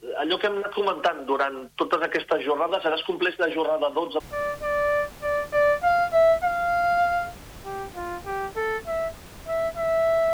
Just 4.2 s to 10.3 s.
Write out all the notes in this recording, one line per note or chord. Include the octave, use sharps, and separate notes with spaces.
D5
D5
D5
D5
F5
E5
F5
G4
F4
G4
A4
E5
E5
E5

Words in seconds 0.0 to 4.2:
allò que hem anat comentant durant totes aquestes jornades, ara es compleix la jornada 12